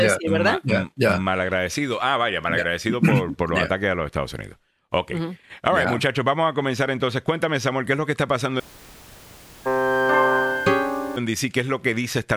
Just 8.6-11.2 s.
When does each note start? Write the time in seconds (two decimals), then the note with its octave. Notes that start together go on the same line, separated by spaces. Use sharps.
9.66 C3 G6
10.09 D4 C5
10.66 C#4 G4 G#4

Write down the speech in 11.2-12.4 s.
en DC? ¿Qué es lo que dice esta